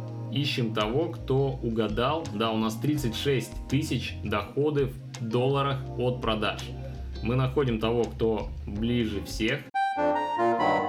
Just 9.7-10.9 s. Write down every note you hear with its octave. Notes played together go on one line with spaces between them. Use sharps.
G5
F2 D4
A#5
A#2 F4
G2 D#3 F#3 B5